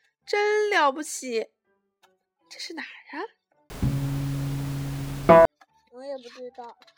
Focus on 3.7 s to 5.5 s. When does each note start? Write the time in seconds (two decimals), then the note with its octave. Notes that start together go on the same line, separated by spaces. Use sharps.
3.82 C#3
5.29 E3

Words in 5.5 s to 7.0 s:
我也不知道。